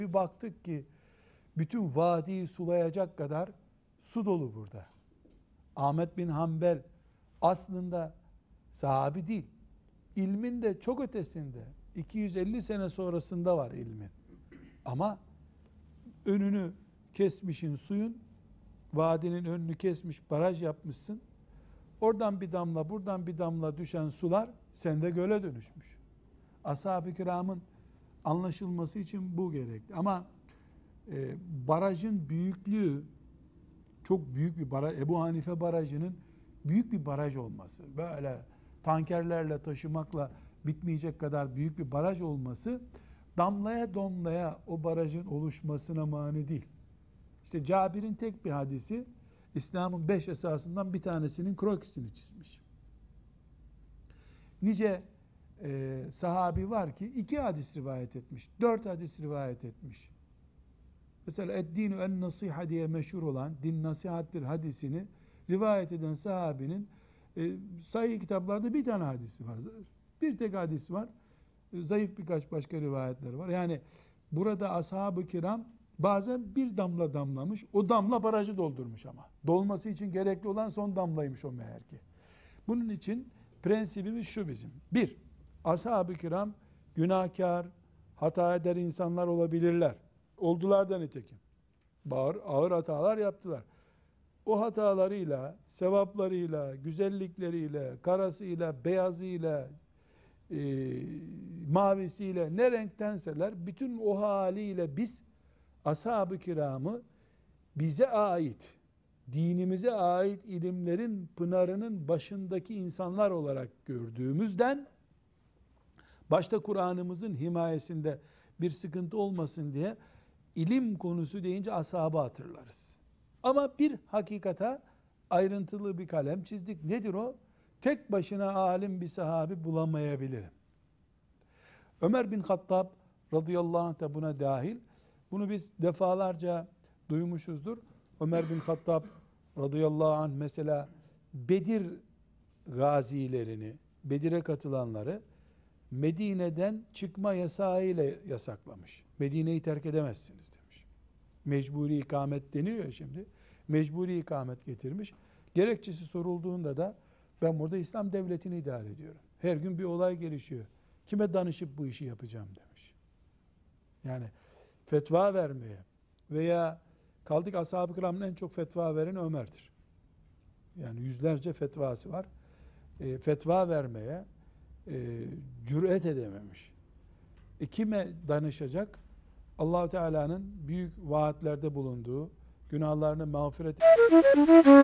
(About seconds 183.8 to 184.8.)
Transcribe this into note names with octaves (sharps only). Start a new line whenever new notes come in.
E5
A#4
E4
C#5
D4
E4
C#4